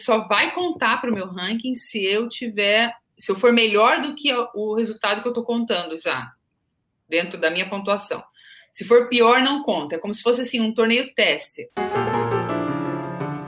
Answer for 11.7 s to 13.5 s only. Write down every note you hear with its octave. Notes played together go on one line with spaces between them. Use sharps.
G#3 F#4 G#4
G#4
A#2 G4 A4
A4
A#2 G#4 A#4
F3 G4 A4
F3 D4 E4
C#3
F3
F3
D3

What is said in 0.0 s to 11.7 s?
só vai contar para o meu ranking se eu tiver, se eu for melhor do que o resultado que eu estou contando já, dentro da minha pontuação. Se for pior, não conta. É como se fosse assim um torneio teste.